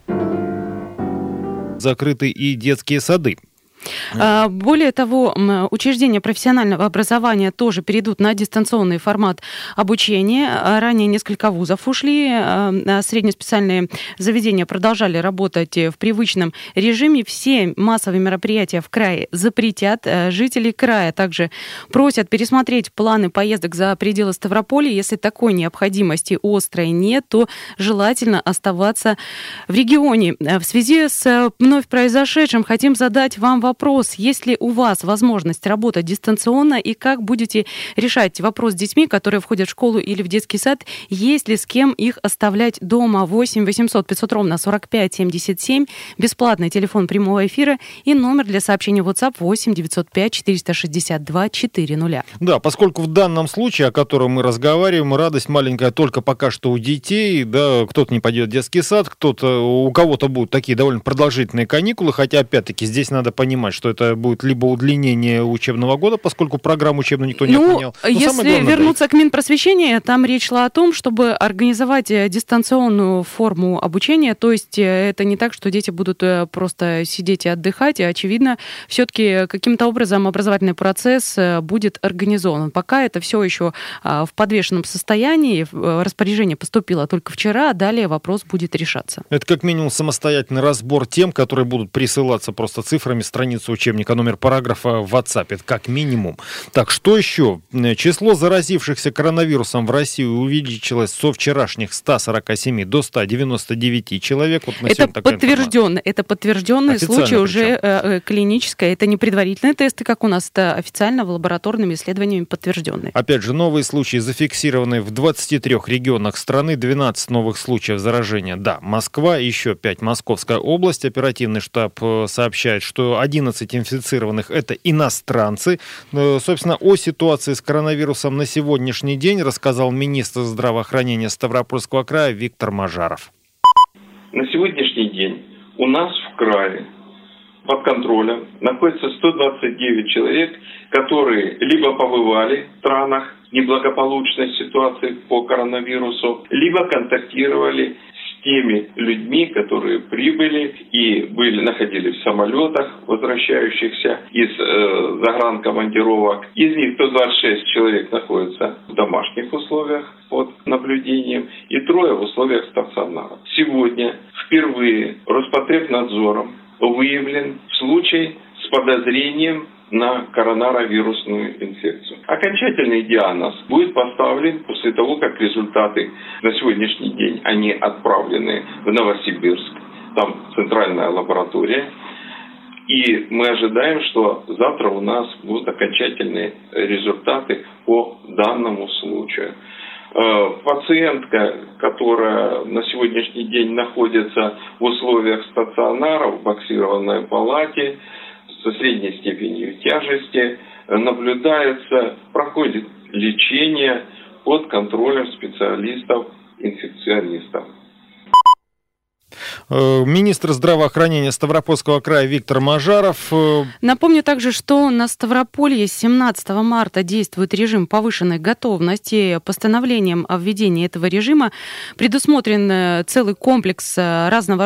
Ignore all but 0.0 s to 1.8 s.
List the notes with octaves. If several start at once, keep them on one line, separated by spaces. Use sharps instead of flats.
G#1 G2 D3 F#3 F4
E4
F4
F#1 F#2 C#3 E3 G3 F#4
G4
D4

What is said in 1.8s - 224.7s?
закрыты и детские сады. А, более того, учреждения профессионального образования тоже перейдут на дистанционный формат обучения. А, ранее несколько вузов ушли, а, среднеспециальные заведения продолжали работать в привычном режиме. Все массовые мероприятия в крае запретят. Жители края также просят пересмотреть планы поездок за пределы Ставрополя. Если такой необходимости острой нет, то желательно оставаться в регионе. В связи с вновь произошедшим хотим задать вам вопрос вопрос, есть ли у вас возможность работать дистанционно и как будете решать вопрос с детьми, которые входят в школу или в детский сад, есть ли с кем их оставлять дома. 8 800 500 ровно 45 77, бесплатный телефон прямого эфира и номер для сообщения WhatsApp 8 905 462 400. Да, поскольку в данном случае, о котором мы разговариваем, радость маленькая только пока что у детей, да, кто-то не пойдет в детский сад, кто-то, у кого-то будут такие довольно продолжительные каникулы, хотя, опять-таки, здесь надо понимать, понимать, что это будет либо удлинение учебного года, поскольку программу учебную никто не ну, отменял. Но если главное, вернуться да. к Минпросвещению, там речь шла о том, чтобы организовать э, дистанционную форму обучения, то есть э, это не так, что дети будут э, просто сидеть и отдыхать, и, очевидно, все-таки каким-то образом образовательный процесс будет организован. Пока это все еще а, в подвешенном состоянии, распоряжение поступило только вчера, а далее вопрос будет решаться. Это как минимум самостоятельный разбор тем, которые будут присылаться просто цифрами страницы учебника, номер параграфа в WhatsApp. Это как минимум. Так, что еще? Число заразившихся коронавирусом в России увеличилось со вчерашних 147 до 199 человек. Вот это подтвержденный, это подтвержденный случай уже э, э, клиническое. Это не предварительные тесты, как у нас, это официально в лабораторными исследованиями подтвержденные. Опять же, новые случаи зафиксированы в 23 регионах страны, 12 новых случаев заражения. Да, Москва, еще 5 Московская область. Оперативный штаб э, сообщает, что 11 инфицированных это иностранцы. Э, собственно, о ситуации с коронавирусом на сегодняшний день рассказал министр здравоохранения Ставропольского края Виктор Мажаров. На сегодняшний день у нас в крае под контролем находится 129 человек, которые либо побывали в странах неблагополучной ситуации по коронавирусу, либо контактировали теми людьми, которые прибыли и были, находились в самолетах, возвращающихся из э, загранкомандировок. Из них 126 человек находятся в домашних условиях под наблюдением и трое в условиях стационара. Сегодня впервые Роспотребнадзором выявлен случай с подозрением на коронавирусную инфекцию. Окончательный диагноз будет поставлен после того, как результаты на сегодняшний день они отправлены в Новосибирск, там центральная лаборатория, и мы ожидаем, что завтра у нас будут окончательные результаты по данному случаю. Э, пациентка, которая на сегодняшний день находится в условиях стационара в боксированной палате, со средней степенью тяжести наблюдается, проходит лечение под контролем специалистов-инфекционистов. Э, министр здравоохранения Ставропольского края Виктор Мажаров. Э, Напомню также, что на Ставрополье с 17 марта действует режим повышенной готовности. Постановлением о введении этого режима предусмотрен э, целый комплекс разного